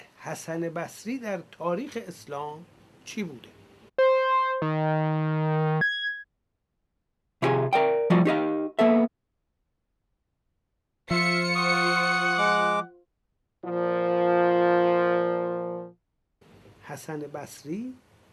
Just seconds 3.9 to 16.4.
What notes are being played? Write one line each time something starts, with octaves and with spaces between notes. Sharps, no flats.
C5
D#3
G#6
C3 E4 F4 G4 G#4 G#5
A#4 D5 G5
F3 G3 F4 F#4 D5 D#5
D#4 G4 D#5 F5
A#3 B3 A4 E5
F3 F4 C5 E5 C#7
F#5 C#6 D#6
G#3 D6
A#2 F3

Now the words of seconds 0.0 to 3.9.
حسن بصری در تاریخ اسلام چی بوده؟